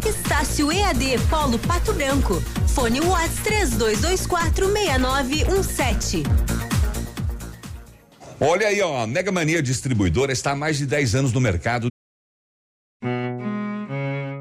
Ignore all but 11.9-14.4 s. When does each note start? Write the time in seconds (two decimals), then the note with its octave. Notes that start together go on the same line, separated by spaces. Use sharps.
13.02 B2
13.38 G#3
13.89 C#3